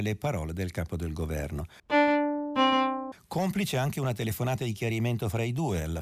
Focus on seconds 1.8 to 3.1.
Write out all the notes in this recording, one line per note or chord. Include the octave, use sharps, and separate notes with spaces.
D4
C4